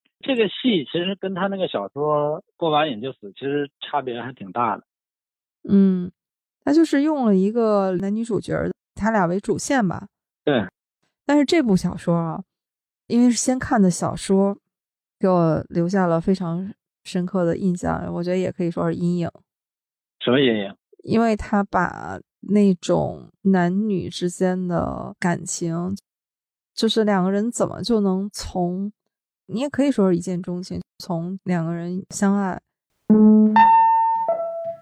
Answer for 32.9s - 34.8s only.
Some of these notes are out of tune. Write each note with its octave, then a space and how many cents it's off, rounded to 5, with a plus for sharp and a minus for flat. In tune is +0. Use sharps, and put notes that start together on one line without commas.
A3 -40
A5 +45
E5 +20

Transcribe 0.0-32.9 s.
这个戏其实跟他那个小说《过把瘾就死》其实差别还挺大的。嗯，他就是用了一个男女主角，他俩为主线吧。对。但是这部小说啊，因为是先看的小说，给我留下了非常深刻的印象。我觉得也可以说是阴影。什么阴影？因为他把那种男女之间的感情，就是两个人怎么就能从，你也可以说是一见钟情，从两个人相爱，